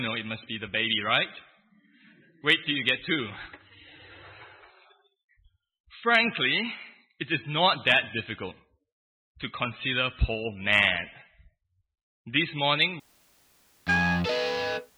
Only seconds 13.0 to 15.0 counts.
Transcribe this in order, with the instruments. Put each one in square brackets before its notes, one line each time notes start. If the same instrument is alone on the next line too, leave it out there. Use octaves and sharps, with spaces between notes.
[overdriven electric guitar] F2 [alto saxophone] G#5
[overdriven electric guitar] A4 D#5 [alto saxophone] B4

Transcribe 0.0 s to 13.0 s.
know it must be the baby, right? Wait till you get two. Frankly, it is not that difficult to consider Paul mad. This morning